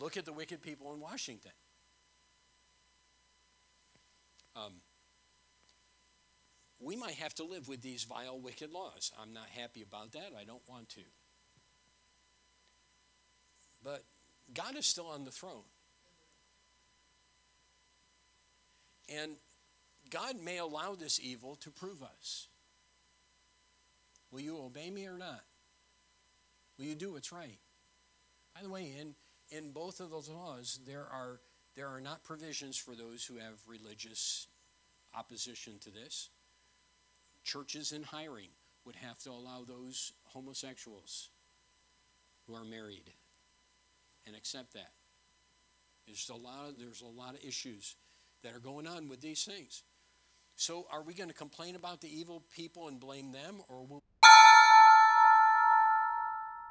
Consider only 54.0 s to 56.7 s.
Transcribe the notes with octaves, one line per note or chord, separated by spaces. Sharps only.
A5 A#5 E6 F6 A6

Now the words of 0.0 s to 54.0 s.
Look at the wicked people in Washington. Um, we might have to live with these vile, wicked laws. I'm not happy about that. I don't want to. But God is still on the throne. And God may allow this evil to prove us. Will you obey me or not? Will you do what's right? By the way, in, in both of those laws, there are, there are not provisions for those who have religious opposition to this churches in hiring would have to allow those homosexuals who are married and accept that. There's a lot of, there's a lot of issues that are going on with these things. So are we going to complain about the evil people and blame them or will